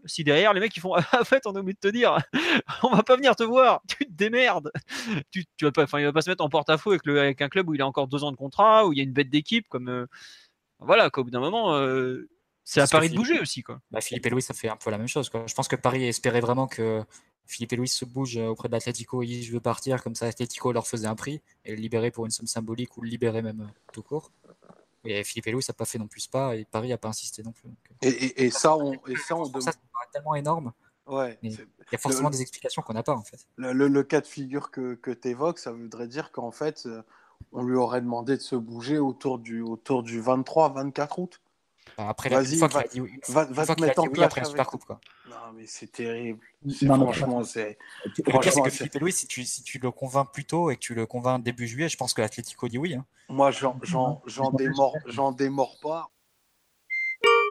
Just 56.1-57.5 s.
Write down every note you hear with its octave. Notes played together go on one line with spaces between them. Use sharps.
C7
G#4 A#4 D6 D7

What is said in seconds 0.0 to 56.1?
Si derrière, les mecs, ils font en fait, on a oublié de te dire on va pas venir te voir, tu te démerdes. Tu, tu vas pas, enfin, il va pas se mettre en porte-à-faux avec, avec un club où il a encore deux ans de contrat, où il y a une bête d'équipe comme euh, voilà, qu'au bout d'un moment, euh, c'est à Paris de bouger aussi. Quoi. Bah, Philippe et Louis, ça fait un peu la même chose. Quoi. Je pense que Paris espérait vraiment que Philippe et Louis se bougent auprès de l'Atletico et disent je veux partir, comme ça l'Atletico leur faisait un prix et le libérer pour une somme symbolique ou le libérer même euh, tout court. Et Philippe et Louis, ça n'a pas fait non plus pas et Paris n'a pas insisté non plus. et, ça, on, et ça, on ça, tellement énorme. Ouais, il y a forcément des explications qu'on n'a pas en fait. Le, cas de figure que, que tu évoques, ça voudrait dire qu'en fait, on lui aurait demandé de se bouger autour du, autour du 23-24 août. Bah, après, la, fois qu'il a dit, va, va te mettre en oui, après Super Coupe. Quoi. Non, mais c'est terrible. franchement, c'est. Le pire, c'est que Philippe Louis, si tu, si tu le convaincs plus tôt et que tu le convaincs début juillet, je pense que l'Atlético dit oui. Hein. Moi, j'en démords, démords pas.